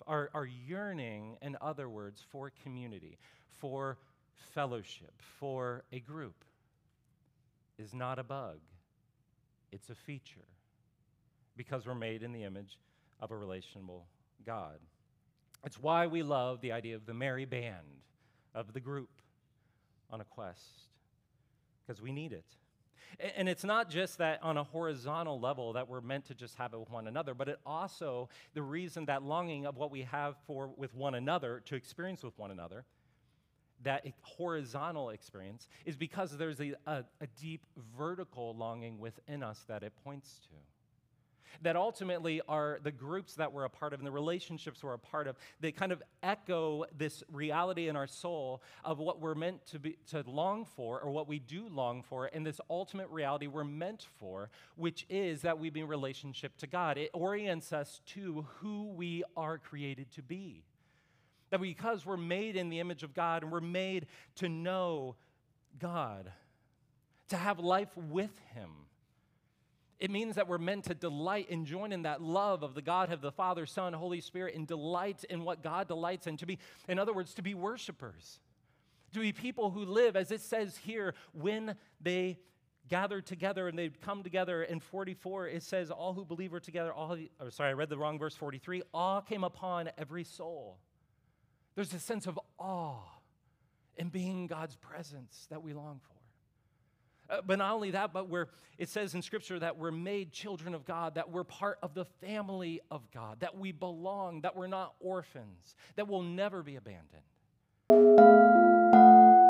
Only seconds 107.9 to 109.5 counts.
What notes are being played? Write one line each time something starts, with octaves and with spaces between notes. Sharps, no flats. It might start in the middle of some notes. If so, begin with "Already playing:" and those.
Already playing: B3 G#4 E5
A3 F5
F4
A3 F#5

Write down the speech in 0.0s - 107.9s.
Our, our yearning, in other words, for community, for fellowship, for a group, is not a bug, it's a feature. Because we're made in the image of a relational God. It's why we love the idea of the merry band, of the group, on a quest because we need it. And it's not just that on a horizontal level that we're meant to just have it with one another, but it also, the reason that longing of what we have for with one another, to experience with one another, that horizontal experience, is because there's a, a, a deep vertical longing within us that it points to that ultimately are the groups that we're a part of and the relationships we're a part of. They kind of echo this reality in our soul of what we're meant to, be, to long for or what we do long for, and this ultimate reality we're meant for, which is that we be in relationship to God. It orients us to who we are created to be. That because we're made in the image of God and we're made to know God, to have life with Him it means that we're meant to delight and join in that love of the God of the Father, Son, Holy Spirit, and delight in what God delights in. To be, in other words, to be worshipers, to be people who live, as it says here, when they gathered together and they'd come together. In 44, it says, All who believe were together, all, or oh, sorry, I read the wrong verse 43, awe came upon every soul. There's a sense of awe in being God's presence that we long for Uh, but not only that, but we're, it says in Scripture that we're made children of God, that we're part of the family of God, that we belong, that we're not orphans, that we'll never be abandoned.